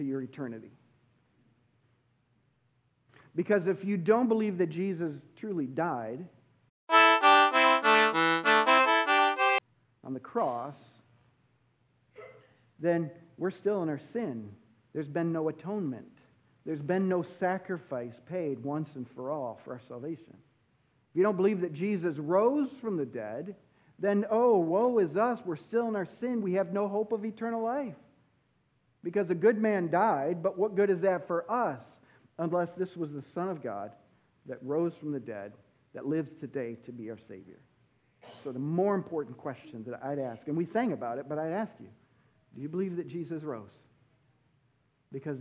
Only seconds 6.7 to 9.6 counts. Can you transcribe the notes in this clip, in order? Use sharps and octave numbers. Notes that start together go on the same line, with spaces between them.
E4 A4
D4 G4
C4 E4
A3 D4
E3
A3 D4
C4 E4
C5
E4 A4
D4 G4
G4 C5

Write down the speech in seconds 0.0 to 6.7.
your eternity. Because if you don't believe that Jesus truly died